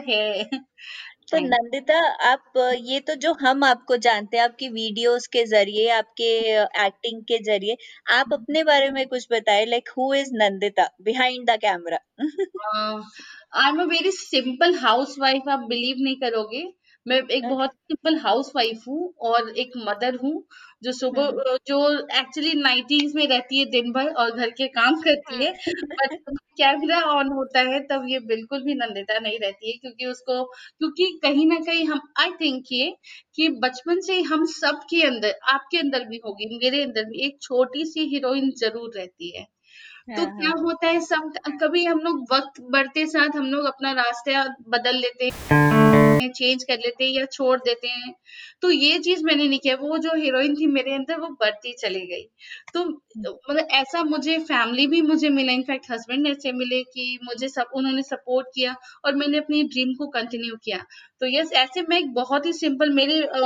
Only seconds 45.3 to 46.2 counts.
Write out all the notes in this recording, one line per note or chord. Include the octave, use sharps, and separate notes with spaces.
D3
A3
D3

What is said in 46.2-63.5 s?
हैं चेंज कर लेते हैं या छोड़ देते हैं। तो ये चीज़ मैंने नहीं किया वो जो हीरोइन थी मेरे अंदर वो बढ़ती चली गई। तो मतलब ऐसा मुझे फैमिली भी मुझे मिला इनफैक्ट हस्बैंड ऐसे मिले कि मुझे सब उन्होंने सपोर्ट किया और मैंने अपनी ड्रीम को कंटिन्यू किया। तो यस ऐसे मैं एक बहुत ही सिंपल मेरे